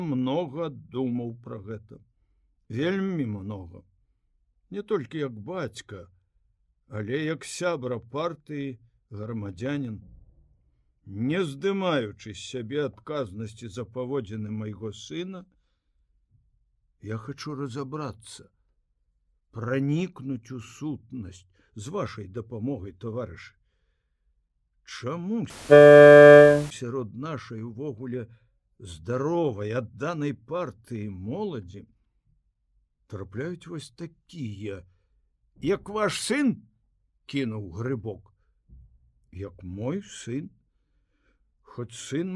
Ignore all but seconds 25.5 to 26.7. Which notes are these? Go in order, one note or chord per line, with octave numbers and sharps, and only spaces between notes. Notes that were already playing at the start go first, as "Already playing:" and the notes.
D3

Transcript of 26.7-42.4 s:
сярод нашай увогуле здаровай адданай партыі моладзі трапляюць вось такія як ваш сын кінуў грыбок як мой сын Хоць сын